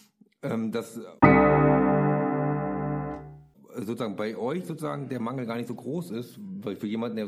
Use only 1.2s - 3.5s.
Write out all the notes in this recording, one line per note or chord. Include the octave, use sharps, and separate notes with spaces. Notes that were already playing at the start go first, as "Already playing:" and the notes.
C2 D3 D#6 B6 C#7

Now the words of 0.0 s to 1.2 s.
ähm, dass